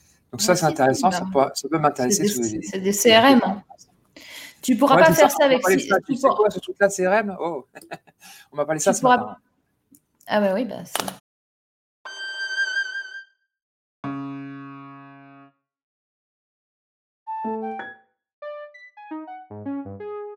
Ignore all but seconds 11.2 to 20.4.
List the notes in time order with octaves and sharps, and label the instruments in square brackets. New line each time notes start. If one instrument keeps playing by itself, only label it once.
[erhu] G6
[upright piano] C#3
[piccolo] A5
[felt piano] A3
[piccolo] G5
[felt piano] G#6
[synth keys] D5
B6
G#5
D#4
F#5
G#2
C#4
G2
G#4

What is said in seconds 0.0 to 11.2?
donc ça, c'est intéressant, ça peut, m'intéresser. C'est des, CRM. Hein. Tu pourras pas faire ça, avec... Ça. Tu sais quoi, ce truc-là, CRM oh. On m'a parlé ça ce matin. Ah bah oui, bah,